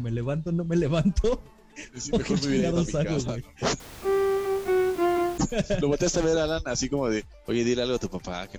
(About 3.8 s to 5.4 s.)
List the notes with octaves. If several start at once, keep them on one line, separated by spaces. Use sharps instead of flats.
G4
F#4
F4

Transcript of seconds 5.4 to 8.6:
Lo volteaste a ver, Alan, así como de, oye, dile algo a tu papá, que